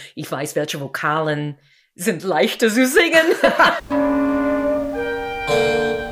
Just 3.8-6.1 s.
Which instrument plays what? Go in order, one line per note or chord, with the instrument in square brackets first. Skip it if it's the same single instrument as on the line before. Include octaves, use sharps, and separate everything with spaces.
[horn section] G#3 A#3 D4 [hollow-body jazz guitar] C#4 B5 [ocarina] D5
[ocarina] A#4 [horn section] G5
[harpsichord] D3 A#3